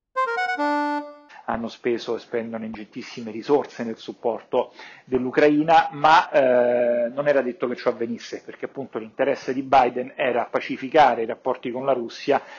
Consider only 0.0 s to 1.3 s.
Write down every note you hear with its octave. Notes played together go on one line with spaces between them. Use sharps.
C5
A#4
F#5
F#5
D4